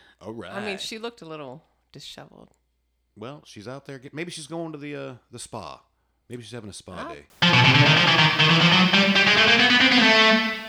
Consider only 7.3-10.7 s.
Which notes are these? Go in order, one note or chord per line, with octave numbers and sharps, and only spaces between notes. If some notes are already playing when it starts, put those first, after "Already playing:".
F3
B2
C3
D3
D#3
F3
E3
D#3
D#3
E3
F3
F#3
G3
G3
G#3
A3
A#3
B3
B3
C4
B3
A#3
A3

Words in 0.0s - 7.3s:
all right. I mean, she looked a little disheveled. well, she's out there. Get, maybe she's going to the uh, the spa. Maybe she's having a spa Ah, day.